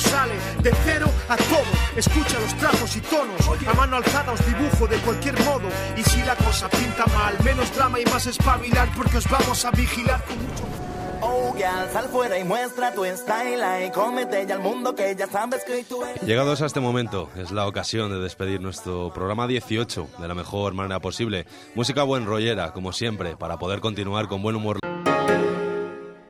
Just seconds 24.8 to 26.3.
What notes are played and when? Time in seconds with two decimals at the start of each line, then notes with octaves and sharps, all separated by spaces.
24.83 F3
25.06 D#3 C#4 G#4 D#5
25.28 F3 G#3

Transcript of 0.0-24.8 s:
sale de cero a todo. Escucha los trazos y tonos. A mano alzada os dibujo de cualquier modo. Y si la cosa pinta mal, menos drama y más espabilar, porque os vamos a vigilar con mucho. Llegados a este momento, es la ocasión de despedir nuestro programa 18 de la mejor manera posible. Música buen rollera, como siempre, para poder continuar con buen humor